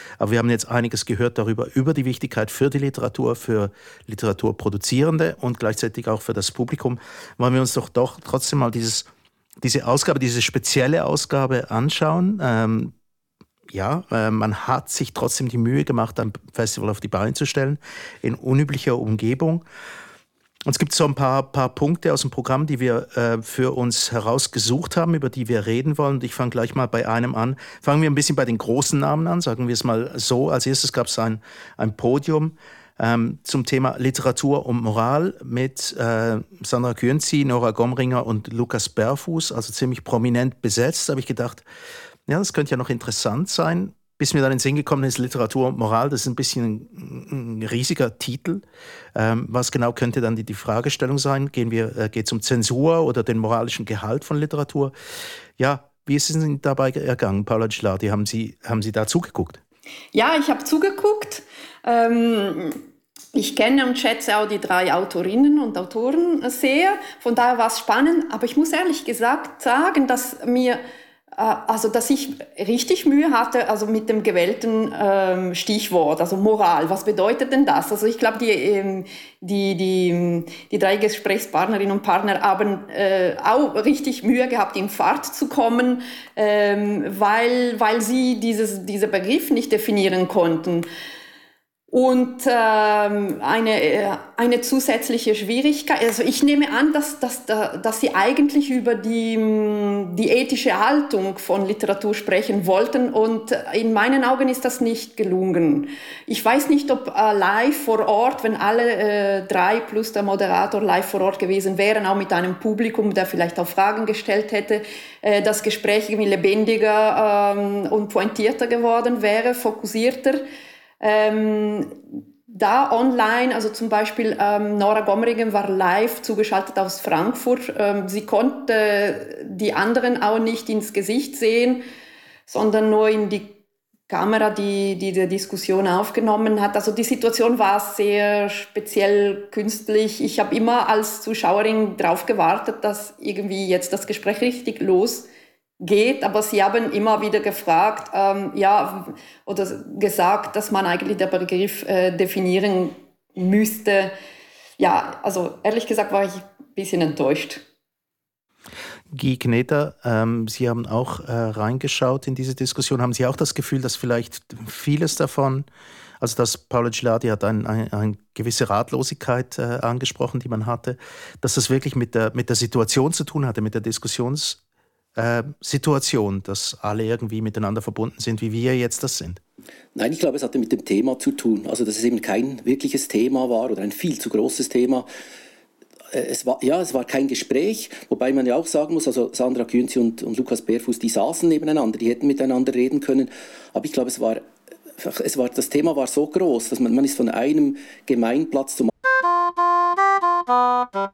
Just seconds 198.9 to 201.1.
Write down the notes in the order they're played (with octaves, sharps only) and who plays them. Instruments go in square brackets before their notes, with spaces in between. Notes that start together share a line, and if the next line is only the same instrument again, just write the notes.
[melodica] C5
F4
F4
G4
F4
B3
G3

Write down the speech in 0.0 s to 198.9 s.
Aber wir haben jetzt einiges gehört darüber, über die Wichtigkeit für die Literatur, für Literaturproduzierende und gleichzeitig auch für das Publikum. Wollen wir uns doch, doch trotzdem mal dieses, diese Ausgabe, diese spezielle Ausgabe anschauen. Ähm, ja, äh, man hat sich trotzdem die Mühe gemacht, ein Festival auf die Beine zu stellen, in unüblicher Umgebung. Und es gibt so ein paar, paar Punkte aus dem Programm, die wir äh, für uns herausgesucht haben, über die wir reden wollen. Und ich fange gleich mal bei einem an. Fangen wir ein bisschen bei den großen Namen an, sagen wir es mal so. Als erstes gab es ein, ein Podium ähm, zum Thema Literatur und Moral mit äh, Sandra Kürnzi, Nora Gomringer und Lukas Berfuß, also ziemlich prominent besetzt. Da habe ich gedacht, ja, das könnte ja noch interessant sein bis mir dann in den Sinn gekommen ist, Literatur und Moral, das ist ein bisschen ein, riesiger Titel. Ähm, was genau könnte dann die, die Fragestellung sein? Gehen wir, äh, geht es um Zensur oder den moralischen Gehalt von Literatur? Ja, wie ist es Ihnen dabei ergangen, Paula Gilardi? Haben Sie, haben Sie da zugeguckt? Ja, ich habe zugeguckt. Ähm ich kenne und schätze auch die drei Autorinnen und Autoren sehr. Von daher war es spannend. Aber ich muss ehrlich gesagt sagen, dass mir also, dass ich richtig Mühe hatte, also mit dem gewählten ähm, Stichwort, also Moral. Was bedeutet denn das? Also, ich glaube, die, ähm, die, die, die drei Gesprächspartnerinnen und Partner haben äh, auch richtig Mühe gehabt, in Fahrt zu kommen, ähm, weil, weil sie dieses, diesen Begriff nicht definieren konnten. Und ähm, eine, äh, eine zusätzliche Schwierigkeit, also ich nehme an, dass, dass, dass Sie eigentlich über die, die ethische Haltung von Literatur sprechen wollten und in meinen Augen ist das nicht gelungen. Ich weiß nicht, ob äh, live vor Ort, wenn alle äh, drei plus der Moderator live vor Ort gewesen wären, auch mit einem Publikum, der vielleicht auch Fragen gestellt hätte, äh, das Gespräch irgendwie lebendiger ähm, und pointierter geworden wäre, fokussierter. Ähm, da online, also zum Beispiel ähm, Nora Gomringen war live zugeschaltet aus Frankfurt. Ähm, sie konnte die anderen auch nicht ins Gesicht sehen, sondern nur in die Kamera, die, die die Diskussion aufgenommen hat. Also die Situation war sehr speziell künstlich. Ich habe immer als Zuschauerin darauf gewartet, dass irgendwie jetzt das Gespräch richtig los geht, aber sie haben immer wieder gefragt, ähm, ja, oder gesagt, dass man eigentlich den Begriff äh, definieren müsste. Ja, also ehrlich gesagt war ich ein bisschen enttäuscht. Guy Kneter, ähm, Sie haben auch äh, reingeschaut in diese Diskussion. Haben Sie auch das Gefühl, dass vielleicht vieles davon, also dass Paolo Gilardi hat eine ein, ein gewisse Ratlosigkeit äh, angesprochen, die man hatte, dass das wirklich mit der, mit der Situation zu tun hatte, mit der Diskussions- äh, Situation, dass alle irgendwie miteinander verbunden sind, wie wir jetzt das sind? Nein, ich glaube, es hatte mit dem Thema zu tun. Also, dass es eben kein wirkliches Thema war oder ein viel zu großes Thema. Äh, es war, ja, es war kein Gespräch, wobei man ja auch sagen muss, also Sandra Künzi und, und Lukas Bärfuß, die saßen nebeneinander, die hätten miteinander reden können. Aber ich glaube, es war es war, das Thema war so groß, dass man, man ist von einem Gemeinplatz zum